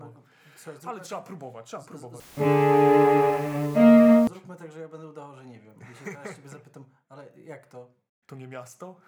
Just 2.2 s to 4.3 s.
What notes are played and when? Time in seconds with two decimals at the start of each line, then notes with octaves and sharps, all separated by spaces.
2.41 D3 G#4
3.76 A#3 D#5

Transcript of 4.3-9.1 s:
Zróbmy tak, że ja będę udawał, że nie wiem. Jeśli teraz ciebie zapytam, ale jak to? To nie miasto?